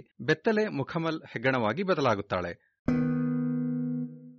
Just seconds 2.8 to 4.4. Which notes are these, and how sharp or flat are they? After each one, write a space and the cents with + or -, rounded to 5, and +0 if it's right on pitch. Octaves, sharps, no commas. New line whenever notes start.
D#3 +0 B3 +0